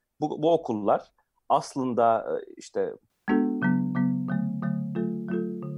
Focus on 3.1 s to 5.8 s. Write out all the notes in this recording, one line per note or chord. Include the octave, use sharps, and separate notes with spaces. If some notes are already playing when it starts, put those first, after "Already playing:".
G#3 B3 D4 F#4 A4
C#3 F#3 B3
C#3 F#3 B3
D3 F#3 A3
D3 F#3 A3
F#3 A3 F4 A4
F#3 A3 F4 A4
D3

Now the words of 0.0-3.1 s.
bu, bu okullar aslında e, işte